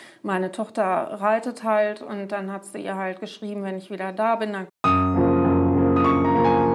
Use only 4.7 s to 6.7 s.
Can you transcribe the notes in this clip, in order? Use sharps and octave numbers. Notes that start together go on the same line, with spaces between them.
F#2 D#6
C#3 F3 A#3
F#2
C#3 F3 A#3
D#6
F#2 C#6
A#5
C#3 F3 A#3 A#5
G#5